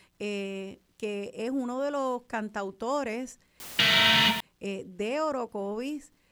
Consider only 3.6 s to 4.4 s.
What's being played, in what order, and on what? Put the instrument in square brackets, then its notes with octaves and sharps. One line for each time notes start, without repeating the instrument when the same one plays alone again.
[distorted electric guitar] A3 A#4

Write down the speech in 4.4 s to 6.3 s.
eh, de Orocovis,